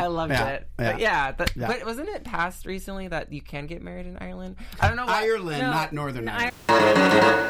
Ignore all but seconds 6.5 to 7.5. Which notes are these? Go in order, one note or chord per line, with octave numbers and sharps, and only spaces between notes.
A2
G#2
F#2
G#2
A2